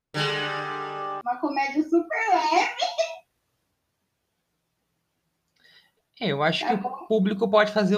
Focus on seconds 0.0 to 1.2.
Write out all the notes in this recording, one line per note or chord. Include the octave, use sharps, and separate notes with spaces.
D3 G3 G#3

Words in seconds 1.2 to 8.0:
uma comédia super leve, É, eu acho Tá que bom. o público pode fazer